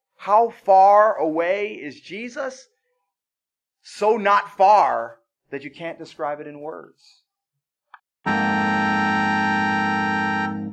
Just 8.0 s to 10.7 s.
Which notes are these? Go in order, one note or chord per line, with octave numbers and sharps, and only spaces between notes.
F2 G#2 A#3 A4 G5 A#5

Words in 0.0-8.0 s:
How far away is Jesus? So not far that you can't describe it in words.